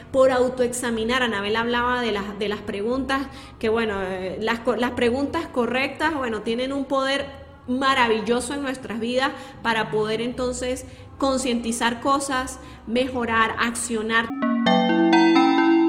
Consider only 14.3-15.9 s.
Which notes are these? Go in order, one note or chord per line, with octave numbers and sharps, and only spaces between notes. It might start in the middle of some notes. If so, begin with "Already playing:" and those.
Already playing: C#4
A#3
F#3 E5 G5
E4
E4 F#5 A#5
C#4 G5 B5
E4